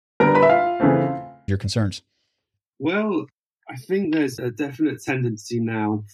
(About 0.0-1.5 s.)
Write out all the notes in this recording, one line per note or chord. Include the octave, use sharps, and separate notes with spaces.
D3 G3 B3 A#4 A#5
B4 B5
E5
F4 F5
C#3 E3 A3 C4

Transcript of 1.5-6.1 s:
your concerns. Well, I think there's a definite tendency now